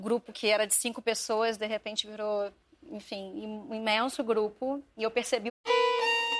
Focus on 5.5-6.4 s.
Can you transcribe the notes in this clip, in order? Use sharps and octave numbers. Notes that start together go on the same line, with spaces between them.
A#4 B4
A#5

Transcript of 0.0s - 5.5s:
grupo que era de cinco pessoas, de repente virou, enfim, um imenso grupo. E eu percebi